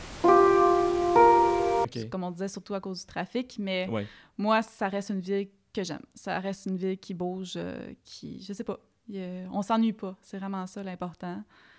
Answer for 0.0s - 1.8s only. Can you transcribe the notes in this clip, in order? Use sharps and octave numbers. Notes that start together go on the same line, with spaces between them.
F4 G4
A#4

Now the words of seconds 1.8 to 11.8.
comme on disait, surtout à cause du trafic. Mais Ouais. moi, ça reste une ville que j'aime. Ça reste une ville qui bouge, euh, qui... Je sais pas. a- on s'ennuie pas. C'est vraiment ça l'important.